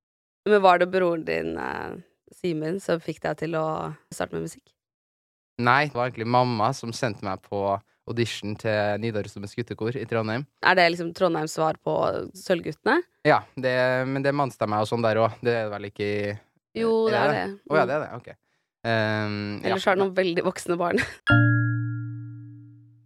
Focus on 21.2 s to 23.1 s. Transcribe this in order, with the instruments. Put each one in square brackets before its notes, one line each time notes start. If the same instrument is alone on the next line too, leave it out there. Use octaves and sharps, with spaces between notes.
[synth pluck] A#2 D4 F6 G#6